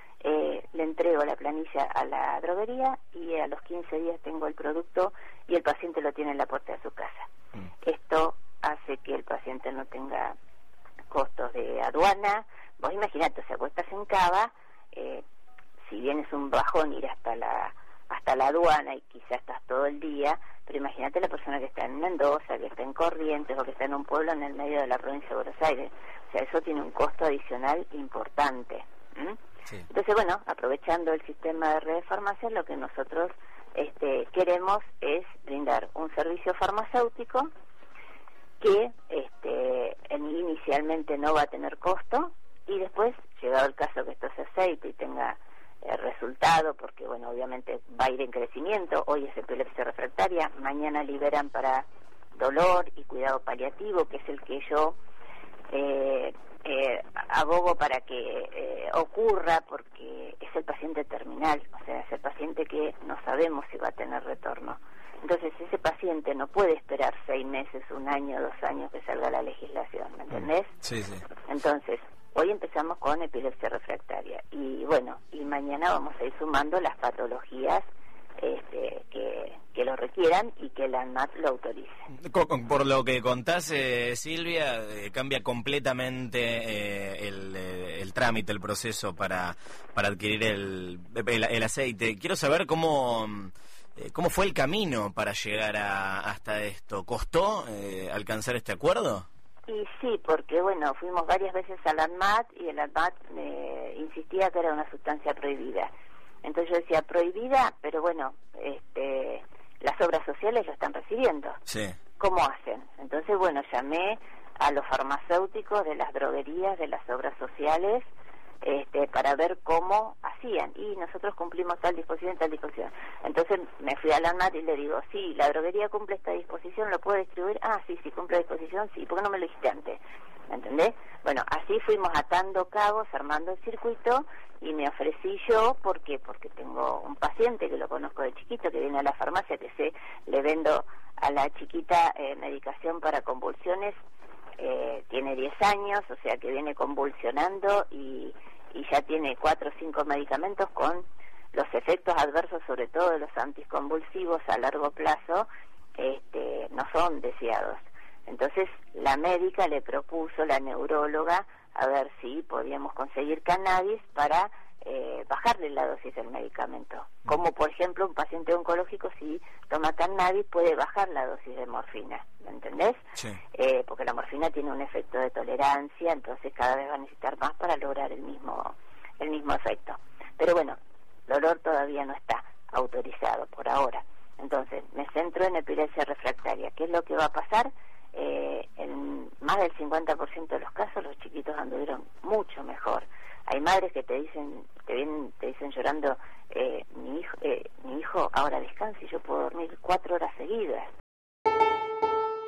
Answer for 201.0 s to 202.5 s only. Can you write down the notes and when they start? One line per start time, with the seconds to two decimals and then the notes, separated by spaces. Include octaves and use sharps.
201.46 A4
201.60 A4
202.02 A4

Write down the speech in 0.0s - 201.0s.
eh, le entrego la planilla a la droguería y a los 15 días tengo el producto y el paciente lo tiene en la puerta de su casa. Que el paciente no tenga costos de aduana. Vos imaginate, se acuestas en cava, eh, si bien es un bajón ir hasta la hasta la aduana y quizás estás todo el día, pero imagínate la persona que está en Mendoza, que está en Corrientes o que está en un pueblo en el medio de la provincia de Buenos Aires. O sea, eso tiene un costo adicional importante. Entonces, bueno, aprovechando el sistema de red de farmacias, lo que nosotros este, queremos es brindar un servicio farmacéutico que este, inicialmente no va a tener costo y después, llegado el caso que esto se aceite y tenga el resultado, porque bueno, obviamente va a ir en crecimiento, hoy es epilepsia refractaria, mañana liberan para dolor y cuidado paliativo, que es el que yo eh, eh, abogo para que eh, ocurra, porque es el paciente terminal, o sea, es el paciente que no sabemos si va a tener retorno. Entonces ese paciente no puede esperar seis meses, un año, dos años que salga la legislación, ¿me entendés? Sí, sí. Entonces, Hoy empezamos con epilepsia refractaria y bueno, y mañana vamos a ir sumando las patologías este, que, que, lo requieran y que la ANMAT lo autorice. Por lo que contás, eh, Silvia, eh, cambia completamente eh, el, el, trámite, el proceso para, para adquirir el, el, aceite. Quiero saber cómo... ¿Cómo fue el camino para llegar a, hasta esto? ¿Costó alcanzar este acuerdo? Y sí, porque bueno, fuimos varias veces al ANMAT y el ANMAT me insistía que era una sustancia prohibida. Entonces yo decía, prohibida, pero bueno, este, las obras sociales lo están recibiendo. Sí. ¿Cómo hacen? Entonces, bueno, llamé a los farmacéuticos de las droguerías, de las obras sociales, este, para ver cómo hacían. Y nosotros cumplimos tal disposición, tal disposición. Entonces me fui a la y le digo, sí, la droguería cumple esta disposición, ¿lo puedo distribuir? Ah, sí, sí, cumple disposición, sí, ¿por qué no me lo dijiste antes? ¿Me entendés? Bueno, así fuimos atando cabos, armando el circuito y me ofrecí yo, ¿por qué? Porque tengo un paciente que lo conozco de chiquito, que viene a la farmacia, que sé, le vendo a la chiquita eh, medicación para convulsiones, eh, tiene 10 años, o sea que viene convulsionando y y ya tiene cuatro o cinco medicamentos con los efectos adversos, sobre todo de los anticonvulsivos a largo plazo, este, no son deseados. Entonces la médica le propuso, la neuróloga, a ver si podíamos conseguir cannabis para eh, bajarle la dosis del medicamento. Como por ejemplo un paciente oncológico si toma cannabis puede bajar la dosis de morfina, ¿me entendés? Eh, porque la morfina tiene un efecto de tolerancia, entonces cada vez va a necesitar más para lograr el mismo el mismo efecto. Pero bueno, el dolor todavía no está autorizado por ahora. Entonces, me centro en epilepsia refractaria. ¿Qué es lo que va a pasar? Eh, en más del 50% de los casos los chiquitos anduvieron mucho mejor. Hay madres que te dicen te vienen te dicen llorando eh, mi hijo eh, mi hijo ahora descansa y yo puedo dormir cuatro horas seguidas